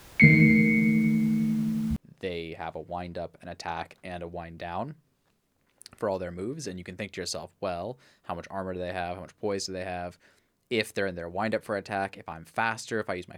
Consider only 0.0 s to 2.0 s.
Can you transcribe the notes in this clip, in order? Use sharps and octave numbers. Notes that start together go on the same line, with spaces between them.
D#3 A3 C7 C#7